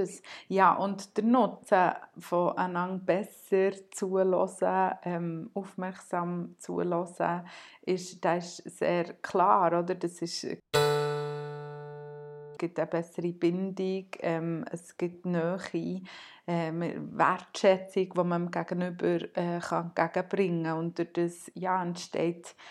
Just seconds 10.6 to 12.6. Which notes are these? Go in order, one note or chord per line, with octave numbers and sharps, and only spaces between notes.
D3 B4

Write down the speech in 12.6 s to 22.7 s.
gibt eine bessere Bindung, ähm, es gibt Nähe, äh, Wertschätzung, die man dem Gegenüber äh, kann entgegenbringen kann. Und durch das ja, entsteht